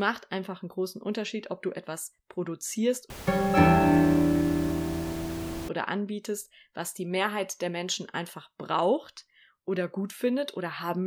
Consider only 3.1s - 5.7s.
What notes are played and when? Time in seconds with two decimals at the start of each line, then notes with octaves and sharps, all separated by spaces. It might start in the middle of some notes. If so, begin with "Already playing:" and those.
3.27 G3 C#5
3.54 E2 D4 C#5 G5 E6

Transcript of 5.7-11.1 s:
oder anbietest, was die Mehrheit der Menschen einfach braucht oder gut findet oder haben